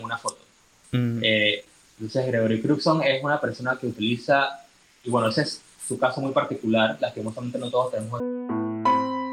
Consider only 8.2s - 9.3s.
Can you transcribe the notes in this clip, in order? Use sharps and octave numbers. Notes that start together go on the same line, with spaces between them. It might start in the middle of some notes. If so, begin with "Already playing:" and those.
Already playing: B3
A2
C4 B5